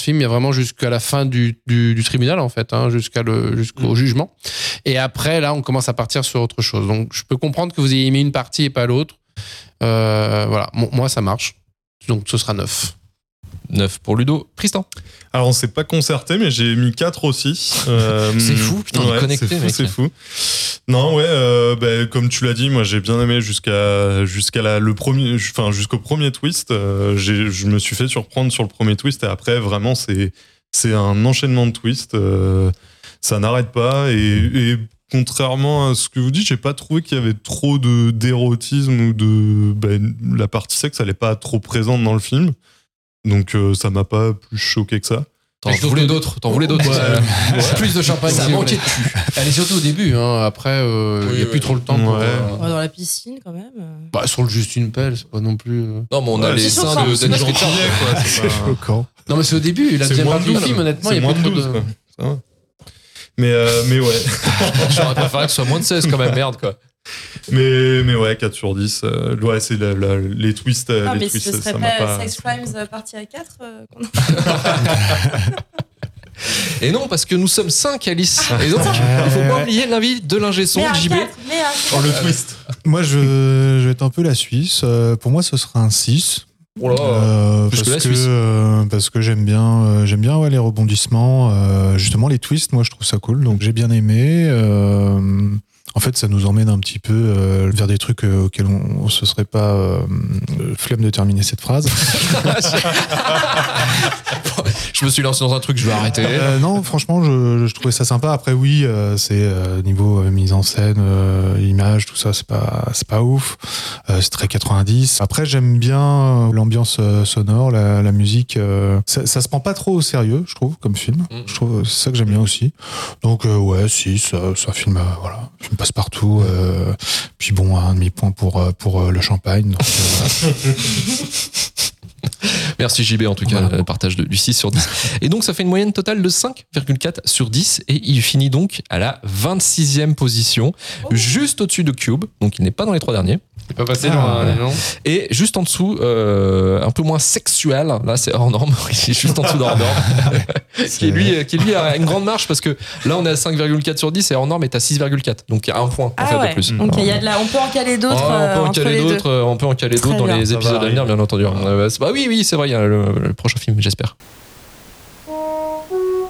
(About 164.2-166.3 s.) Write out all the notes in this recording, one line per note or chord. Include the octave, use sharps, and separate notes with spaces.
D#4
F#4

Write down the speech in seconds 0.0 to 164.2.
film. Il y a vraiment jusqu'à la fin du, du, du tribunal en fait, hein, jusqu'à le jusqu'au jugement. Et après, là, on commence à partir sur autre chose. Donc, je peux comprendre que vous ayez aimé une partie et pas l'autre. Euh, voilà, Mo- moi ça marche. Donc, ce sera neuf. 9 pour Ludo. Tristan. Alors on s'est pas concerté, mais j'ai mis 4 aussi. Euh, C'est fou, putain, ouais, connecté, c'est fou, mec. C'est fou. Non, ouais, euh, bah, comme tu l'as dit, moi j'ai bien aimé jusqu'à jusqu'à la- le premier, enfin jusqu'au premier twist. Euh, j'ai- je me suis fait surprendre sur le premier twist et après vraiment c'est c'est un enchaînement de twists. ça n'arrête pas et, et contrairement à ce que vous dites, j'ai pas trouvé qu'il y avait trop de d'érotisme ou de bah, la partie sexe, elle est pas trop présente dans le film. Donc euh, ça m'a pas plus choqué que ça. T'en voulais d'autres, t'en voulais d'autres. Ouais. Plus de champagne. Ça manquait de cul. Elle est surtout au début. Hein. Après, euh, il Oui, y a oui. plus trop le temps. Pour, Ouais. euh, Ouais, dans la piscine, quand même. bah, sur le juste une pelle, c'est pas non plus. euh. Non, mais on a Ouais, les seins de quoi. c'est pas- Choquant. Non, mais c'est au début. La C'est deuxième moins partie de du 12, film, honnêtement, il y a moins plus de trop 12, de. quoi. Ça va. Mais, euh, mais ouais. J'aurais préféré que ce soit moins de 16 quand même, merde quoi. Mais, mais ouais, 4 sur 10. euh, ouais, c'est la- la- les twists. euh, Ah, les mais twists, ce serait pas, pas. Sex Crimes euh, partie à 4 euh, qu'on- Et non, parce que nous sommes 5, Alice. Et donc, il faut pas oublier l'avis de l'ingé son, JB. 4, mais à Oh, le twist. Moi, je, je vais être un peu la Suisse. Euh, pour moi, ce sera un 6. Oh là. Euh, plus parce que euh, parce que j'aime bien, euh, j'aime bien ouais, les rebondissements, euh, justement les twists. Moi, je trouve ça cool, donc j'ai bien aimé. En fait, ça nous emmène un petit peu euh, vers des trucs euh, auxquels on, on se serait pas euh, euh, flemme de terminer cette phrase. Je me suis lancé dans un truc, je vais arrêter. Non, franchement, je, je trouvais ça sympa. Après, oui, c'est niveau mise en scène, image, tout ça, c'est pas, c'est pas ouf. C'est très 90. Après, j'aime bien l'ambiance sonore, la, la musique. ça, ça se prend pas trop au sérieux, je trouve, comme film. Mhm. Je trouve c'est ça que j'aime bien aussi. Donc ouais, si, ça, ça filme, voilà, film partout. Euh, puis bon, un demi point pour euh, pour euh, le champagne. Donc, euh, voilà. Merci JB en tout cas, le partage de- du 6 sur 10. Et donc ça fait une moyenne totale de 5,4 sur 10 et il finit donc à la 26e position, juste au-dessus de Cube, donc il n'est pas dans les trois derniers. Pas passé Ah, dans un ouais. non Et juste en dessous, euh, un peu moins sexuel, là c'est hors norme, est juste en dessous d'hors norme, qui, est lui, qui lui a une grande marche parce que là on est à 5,4 sur 10 et hors norme est à 6,4, donc il y a un point en Ah fait ouais. de plus. Donc il y a de la, on peut en caler d'autres. On euh, peut en entre caler les deux. d'autres, euh, on peut en caler Très d'autres dans bien. les épisodes à venir, bien entendu. Euh, bah oui, oui, c'est vrai, il y a le, le prochain film, j'espère,